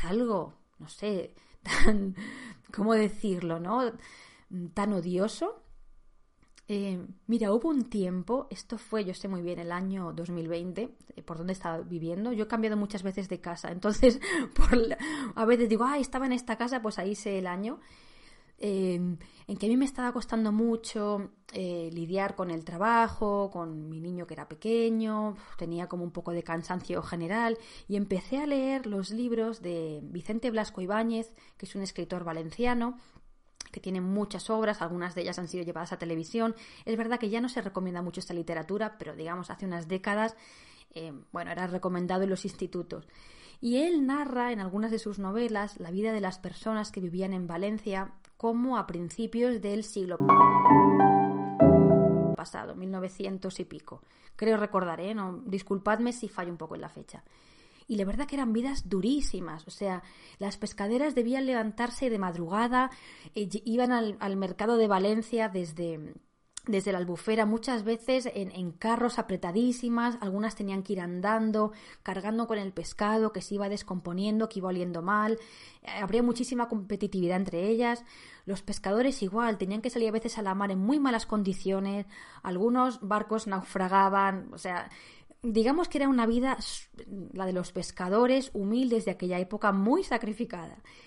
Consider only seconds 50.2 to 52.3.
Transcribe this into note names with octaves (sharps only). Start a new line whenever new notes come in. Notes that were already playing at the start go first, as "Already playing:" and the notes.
Already playing: C#3 G3 D4
C#6
B5
B5
C#3 G3 D4 A5
G5
E2 C#3 E3 G3 C#4 E5
E5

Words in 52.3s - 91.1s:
pasado, 1900 y pico. Creo recordaré, ¿eh? no, disculpadme si fallo un poco en la fecha y la verdad que eran vidas durísimas. O sea, las pescaderas debían levantarse de madrugada, eh, iban al, al mercado de Valencia desde desde la albufera, muchas veces en, en, carros apretadísimas, algunas tenían que ir andando, cargando con el pescado que se iba descomponiendo, que iba oliendo mal, eh, habría muchísima competitividad entre ellas, los pescadores igual, tenían que salir a veces a la mar en muy malas condiciones, algunos barcos naufragaban, o sea, digamos que era una vida, la de los pescadores, humildes de aquella época, muy sacrificada.